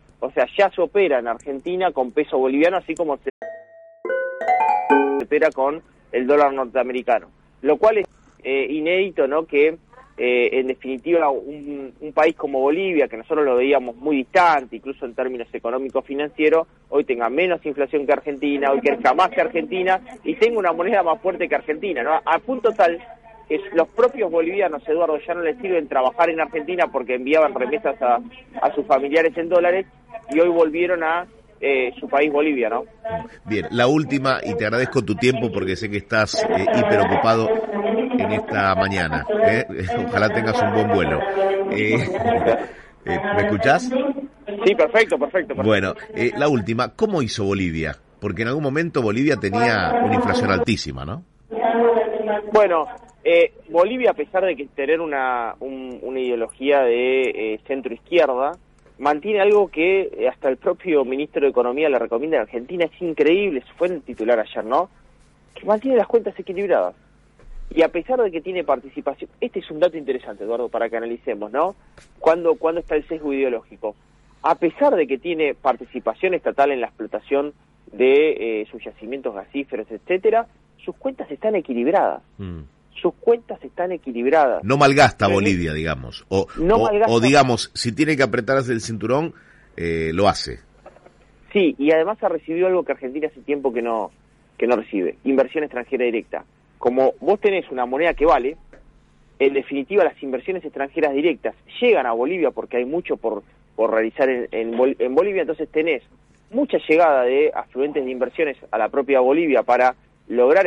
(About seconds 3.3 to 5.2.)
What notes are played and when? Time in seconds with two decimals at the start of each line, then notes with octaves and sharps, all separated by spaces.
3.42 E5
4.05 F#4 C5
4.41 E5
4.48 F#5
4.60 A5
4.68 G#5
4.90 C#4 G#4 C#5 A5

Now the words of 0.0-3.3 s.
O sea, ya se opera en Argentina con peso boliviano, así como se